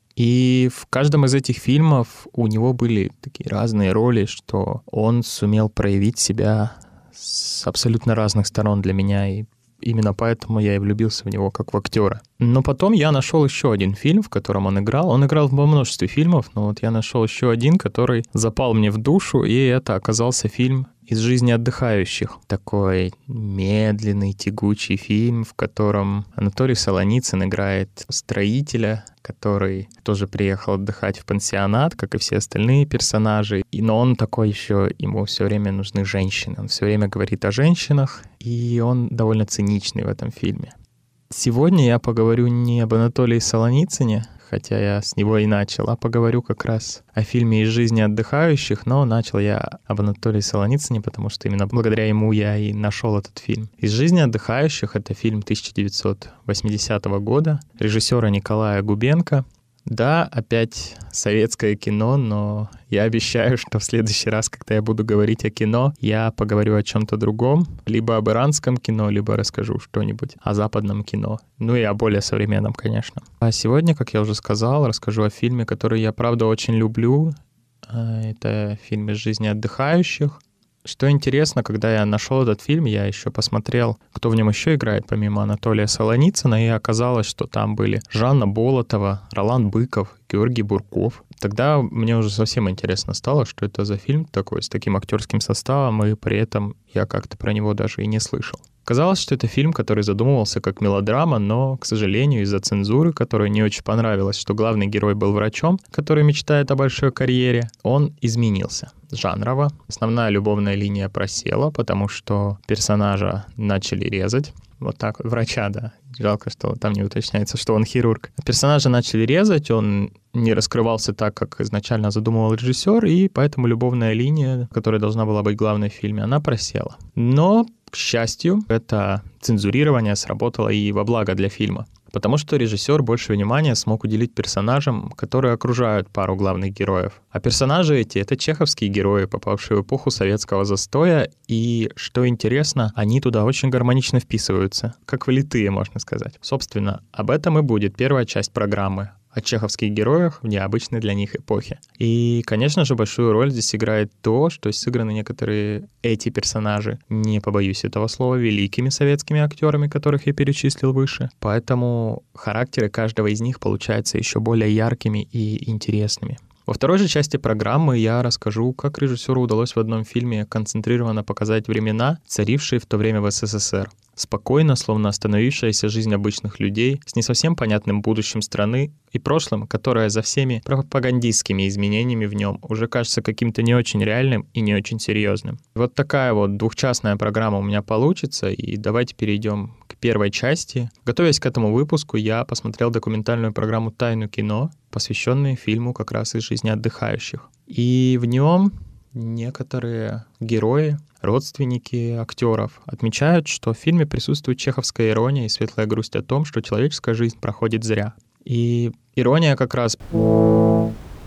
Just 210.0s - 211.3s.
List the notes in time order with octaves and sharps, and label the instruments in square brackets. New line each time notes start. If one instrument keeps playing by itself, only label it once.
[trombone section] A2 E3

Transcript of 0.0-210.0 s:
и в каждом из этих фильмов у него были такие разные роли, что он сумел проявить себя с абсолютно разных сторон для меня, и именно поэтому я и влюбился в него как в актера. Но потом я нашел еще один фильм, в котором он играл. Он играл во множестве фильмов, но вот я нашел еще один, который запал мне в душу, и это оказался фильм из жизни отдыхающих. Такой медленный, тягучий фильм, в котором Анатолий Солоницын играет строителя, который тоже приехал отдыхать в пансионат, как и все остальные персонажи. И, но он такой еще, ему все время нужны женщины. Он все время говорит о женщинах, и он довольно циничный в этом фильме. Сегодня я поговорю не об Анатолии Солоницыне, хотя я с него и начал, а поговорю как раз о фильме «Из жизни отдыхающих», но начал я об Анатолии Солоницыне, потому что именно благодаря ему я и нашел этот фильм. «Из жизни отдыхающих»— это фильм 1980 года режиссера Николая Губенко— да, опять советское кино, но я обещаю, что в следующий раз, когда я буду говорить о кино, я поговорю о чем-то другом, либо об иранском кино, либо расскажу что-нибудь о западном кино, ну и о более современном, конечно. А сегодня, как я уже сказал, расскажу о фильме, который я, правда, очень люблю. А, это фильм «Из жизни отдыхающих», что интересно, когда я нашел этот фильм, я еще посмотрел, кто в нем еще играет, помимо Анатолия Солоницына, и оказалось, что там были Жанна Болотова, Ролан Быков, Георгий Бурков. Тогда мне уже совсем интересно стало, что это за фильм такой, с таким актерским составом, и при этом я как-то про него даже и не слышал. Казалось, что это фильм, который задумывался как мелодрама, но, к сожалению, из-за цензуры, которая не очень понравилась, что главный герой был врачом, который мечтает о большой карьере, он изменился жанрово. Основная любовная линия просела, потому что персонажа начали резать. Вот так врача, да. Жалко, что там не уточняется, что он хирург. Персонажа начали резать, он не раскрывался так, как изначально задумывал режиссер, и поэтому любовная линия, которая должна была быть главной в фильме, она просела. Но к счастью, это цензурирование сработало и во благо для фильма. Потому что режиссер больше внимания смог уделить персонажам, которые окружают пару главных героев. А персонажи эти— это чеховские герои, попавшие в эпоху советского застоя, и, что интересно, они туда очень гармонично вписываются, как влитые, можно сказать. Собственно, об этом и будет первая часть программы, о чеховских героях в необычной для них эпохе. И, конечно же, большую роль здесь играет то, что сыграны некоторые эти персонажи, не побоюсь этого слова, великими советскими актерами, которых я перечислил выше. Поэтому характеры каждого из них получаются еще более яркими и интересными. Во второй же части программы я расскажу, как режиссеру удалось в одном фильме концентрированно показать времена, царившие в то время в СССР. Спокойно, словно остановившаяся жизнь обычных людей, с не совсем понятным будущим страны и прошлым, которое за всеми пропагандистскими изменениями в нем уже кажется каким-то не очень реальным и не очень серьезным. Вот такая вот двухчастная программа у меня получится, и давайте перейдем первой части. Готовясь к этому выпуску, я посмотрел документальную программу «Тайну кино», посвященную фильму как раз из жизни отдыхающих. И в нем некоторые герои Родственники актеров отмечают, что в фильме присутствует чеховская ирония и светлая грусть о том, что человеческая жизнь проходит зря. И ирония как раз